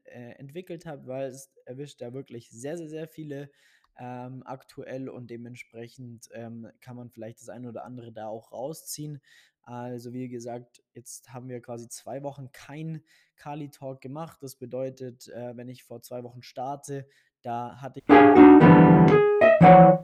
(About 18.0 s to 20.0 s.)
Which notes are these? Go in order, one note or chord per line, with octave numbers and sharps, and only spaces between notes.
D4 G4 G#4 F5 G#5
D4 D#4 F#4
D3 E3 F3 G3 A3 B3
G#4
D#5 E5
E3 F3 C#5 D5 F#5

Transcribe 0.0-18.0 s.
äh, entwickelt hat, weil es erwischt ja wirklich sehr, sehr, sehr viele ähm, aktuell und dementsprechend ähm, kann man vielleicht das eine oder andere da auch rausziehen. Also wie gesagt, jetzt haben wir quasi zwei Wochen kein Kali Talk gemacht. Das bedeutet, äh, wenn ich vor zwei Wochen starte, da hatte